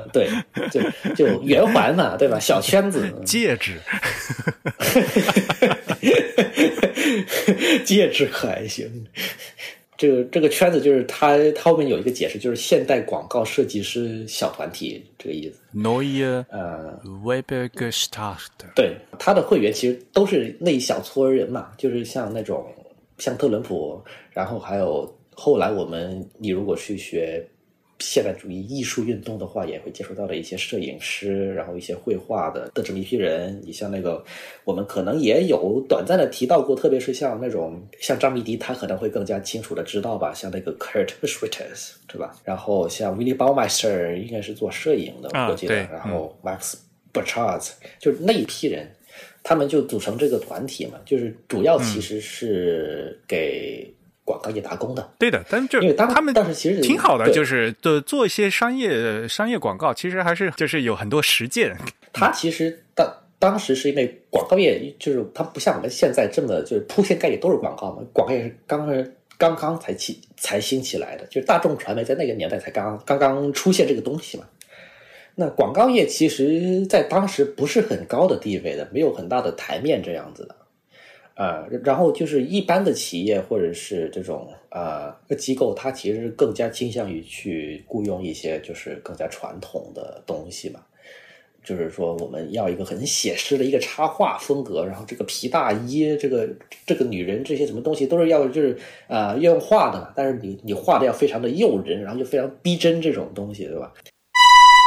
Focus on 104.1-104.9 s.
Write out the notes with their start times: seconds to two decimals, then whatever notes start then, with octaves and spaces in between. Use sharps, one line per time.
104.34 B5